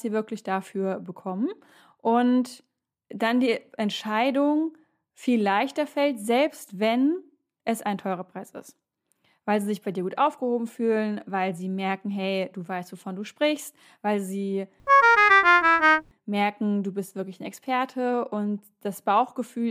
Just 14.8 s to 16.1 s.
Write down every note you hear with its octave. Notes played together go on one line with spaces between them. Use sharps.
C#5
A#4
G#4
G4
F4
E4
D#4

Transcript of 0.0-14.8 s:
sie wirklich dafür bekommen. Und dann die Entscheidung viel leichter fällt, selbst wenn es ein teurer Preis ist. Weil sie sich bei dir gut aufgehoben fühlen, weil sie merken, hey, du weißt, wovon du sprichst, weil sie